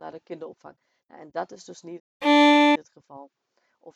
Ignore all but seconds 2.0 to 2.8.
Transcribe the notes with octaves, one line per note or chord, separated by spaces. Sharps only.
D4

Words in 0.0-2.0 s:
naar de kinderopvang. Nou, en dat is dus niet